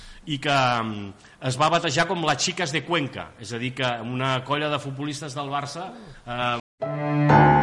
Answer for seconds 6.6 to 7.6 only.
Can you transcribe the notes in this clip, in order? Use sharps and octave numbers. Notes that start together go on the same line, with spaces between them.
D3 E5
G#1 D2 A5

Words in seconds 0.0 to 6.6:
i que mm, es va batejar com les xiques de Cuenca, és a dir, que una colla de futbolistes del Barça eh,